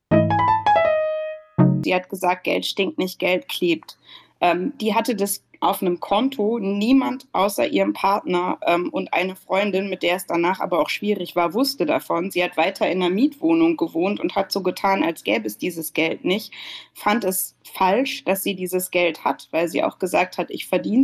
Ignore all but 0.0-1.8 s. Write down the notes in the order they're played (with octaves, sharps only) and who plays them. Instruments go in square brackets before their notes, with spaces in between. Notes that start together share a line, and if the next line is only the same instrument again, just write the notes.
[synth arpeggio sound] G#2 E3 A3 E4 [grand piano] D#5
[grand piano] G#5
B5
A5
G#5
E5
D#5
[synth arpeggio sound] C#3 F#3 A3 D#4